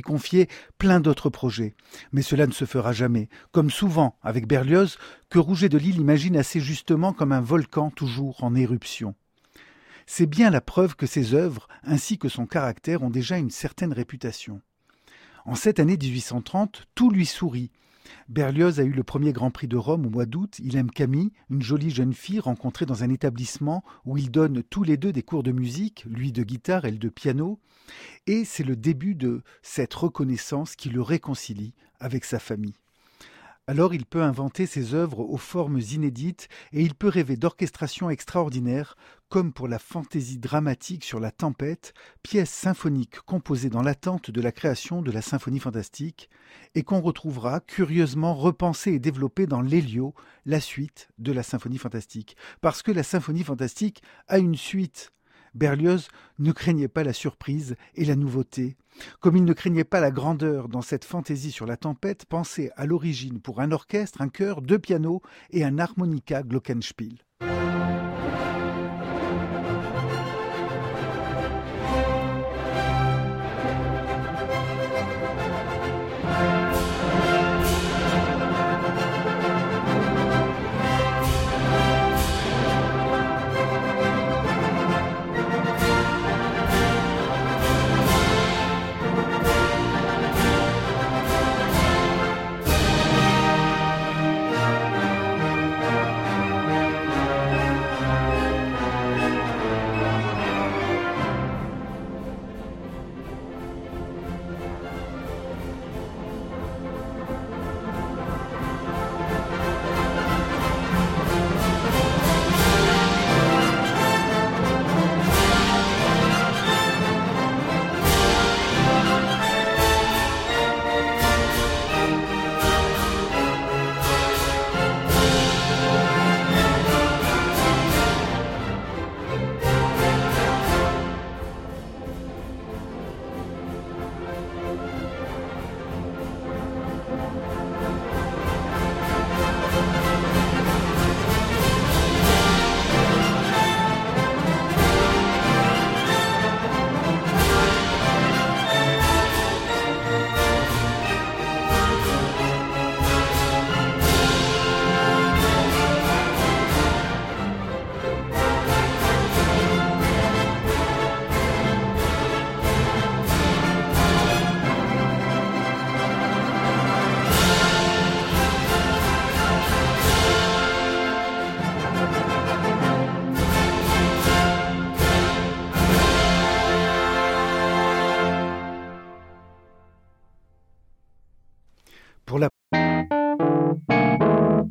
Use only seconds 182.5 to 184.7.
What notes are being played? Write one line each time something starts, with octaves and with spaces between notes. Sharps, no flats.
E2 D#4 G5 A#6 C7
D4
D3 E3
B1 D3 A3 A#3 G#5 C#7
D#2 E3 G#3 A3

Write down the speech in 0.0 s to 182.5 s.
confier plein d'autres projets. Mais cela ne se fera jamais, comme souvent avec Berlioz, que Rouget de Lille imagine assez justement comme un volcan toujours en éruption. C'est bien la preuve que ses œuvres, ainsi que son caractère, ont déjà une certaine réputation. En cette année 1830, tout lui sourit, Berlioz a eu le premier Grand Prix de Rome au mois d'août. Il aime Camille, une jolie jeune fille rencontrée dans un établissement où ils donnent tous les deux des cours de musique, lui de guitare, elle de piano. Et c'est le début de cette reconnaissance qui le réconcilie avec sa famille. Alors il peut inventer ses œuvres aux formes inédites et il peut rêver d'orchestrations extraordinaires, comme pour la fantaisie dramatique sur la tempête, pièce symphonique composée dans l'attente de la création de la symphonie fantastique, et qu'on retrouvera curieusement repensée et développée dans l'Hélio, la suite de la symphonie fantastique. Parce que la symphonie fantastique a une suite. Berlioz ne craignait pas la surprise et la nouveauté. Comme il ne craignait pas la grandeur dans cette fantaisie sur la tempête, pensée à l'origine pour un orchestre, un chœur, deux pianos et un harmonica glockenspiel. La